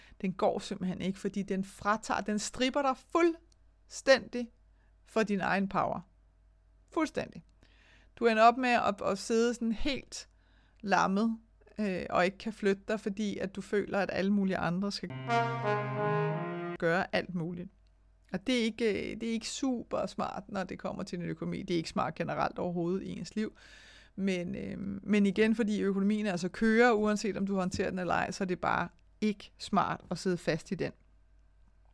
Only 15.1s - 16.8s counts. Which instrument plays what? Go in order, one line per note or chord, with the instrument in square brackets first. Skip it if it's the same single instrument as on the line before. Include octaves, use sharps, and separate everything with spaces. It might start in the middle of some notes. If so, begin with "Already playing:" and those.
Already playing: [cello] C3
[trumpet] A#3
[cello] C3 [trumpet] G#3
[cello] D#3 [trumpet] G#3
[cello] F3